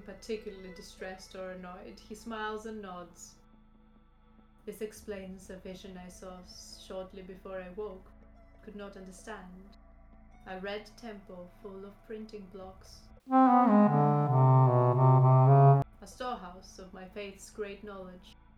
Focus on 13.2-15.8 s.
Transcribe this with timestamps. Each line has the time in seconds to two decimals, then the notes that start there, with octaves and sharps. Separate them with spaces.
13.29 C4
13.49 B3
13.68 G#3
13.88 D3
14.29 C3
14.68 B2
14.95 C3
15.21 C3
15.48 C#3